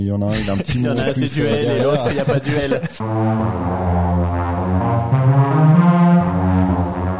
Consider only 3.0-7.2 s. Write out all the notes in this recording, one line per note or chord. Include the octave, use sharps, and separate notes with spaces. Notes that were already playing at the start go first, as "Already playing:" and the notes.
Already playing: A2
F#2
F2
F#2
F2
F2
F#2
A#2
C3
C#3
D#3
F3
F#2
F2
F#2